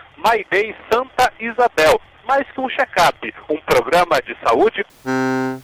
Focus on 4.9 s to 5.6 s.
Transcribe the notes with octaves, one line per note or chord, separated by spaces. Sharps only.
C3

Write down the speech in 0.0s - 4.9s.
Maidei Santa Isabel, mais que um check-up, um programa de saúde